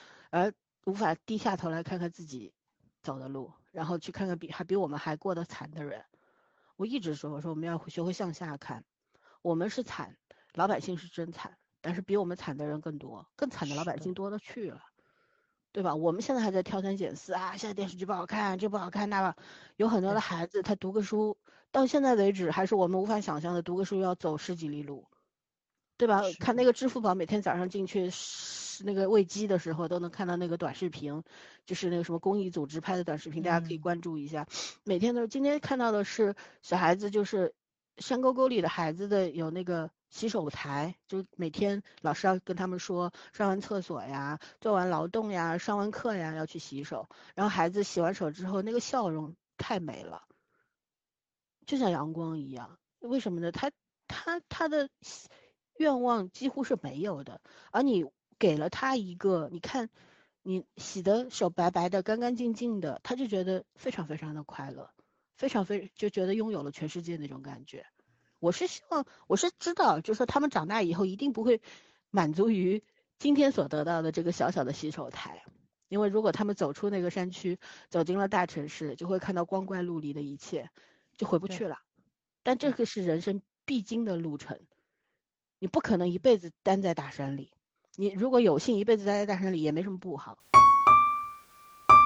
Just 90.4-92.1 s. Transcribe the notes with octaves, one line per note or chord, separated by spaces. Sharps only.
C#6
D6
D6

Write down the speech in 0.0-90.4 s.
而无法低下头来看看自己走的路，然后去看看比还比我们还过得惨的人。我一直说，我说我们要学会向下看，我们是惨，老百姓是真惨。但是比我们惨的人更多，更惨的老百姓多了去了，对吧？我们现在还在挑三拣四啊，现在电视剧不好看，这不好看，那个有很多的孩子他读个书，到现在为止还是我们无法想象的，读个书要走十几里路，对吧？看那个支付宝，每天早上进去那个喂鸡的时候，都能看到那个短视频，就是那个什么公益组织拍的短视频，大家可以嗯关注一下。每天都是，今天看到的是小孩子，就是山沟沟里的孩子的有那个洗手台，就每天老师要跟他们说，上完厕所呀，做完劳动呀，上完课呀，要去洗手。然后孩子洗完手之后，那个笑容太美了，就像阳光一样。为什么呢？他他他的愿望几乎是没有的，而你给了他一个，你看你洗的手白白的、干干净净的，他就觉得非常非常的快乐，非常非就觉得拥有了全世界那种感觉。我是希望，我是知道，就是说他们长大以后一定不会满足于今天所得到的这个小小的洗手台，因为如果他们走出那个山区，走进了大城市，就会看到光怪陆离的一切，就回不去了。但这个是人生必经的路程，你不可能一辈子待在大山里。你如果有幸一辈子待在大山里，也没什么不好。